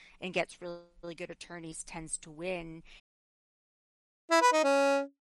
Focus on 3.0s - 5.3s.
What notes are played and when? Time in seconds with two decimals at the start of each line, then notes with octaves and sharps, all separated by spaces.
4.31 E4
4.42 B4
4.53 D#4
4.64 C#4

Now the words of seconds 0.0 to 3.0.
and gets really, really good attorneys, tends to win.